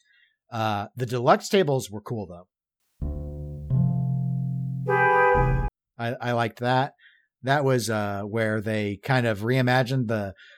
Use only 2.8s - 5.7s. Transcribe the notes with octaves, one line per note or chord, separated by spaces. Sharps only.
D2
C3 F3
G4 G#4 B4
D1 A1 C3 G#5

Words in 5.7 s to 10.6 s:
I, I liked that. That was, uh, where they kind of reimagined the,